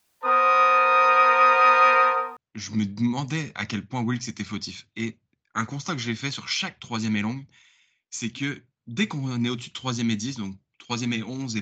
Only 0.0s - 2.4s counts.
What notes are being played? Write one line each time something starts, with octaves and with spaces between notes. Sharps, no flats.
B3 A#4 C5 A5 A#5 D#6